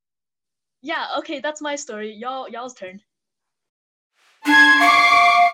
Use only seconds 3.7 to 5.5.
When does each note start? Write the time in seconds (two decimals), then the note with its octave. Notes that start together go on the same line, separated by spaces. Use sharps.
4.46 D4 A5 C6 G#6
4.80 F5 C#6 D6 C7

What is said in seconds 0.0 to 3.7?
yeah, okay, that's my story. Y'all, y'all's turn.